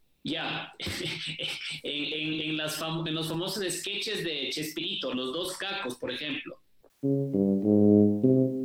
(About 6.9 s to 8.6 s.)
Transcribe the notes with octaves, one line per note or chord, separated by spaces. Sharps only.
C#3
G2
G#2
C3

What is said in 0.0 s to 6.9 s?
ya, en, en los famosos sketches de Chespirito, los dos cacos, por ejemplo,